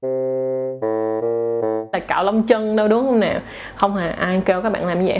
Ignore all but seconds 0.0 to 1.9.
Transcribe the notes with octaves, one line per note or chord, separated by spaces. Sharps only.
C3
A2
A#2
A2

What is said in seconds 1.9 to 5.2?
là cạo lông chân đâu đúng không nào? Không hề ai kêu các bạn làm như vậy.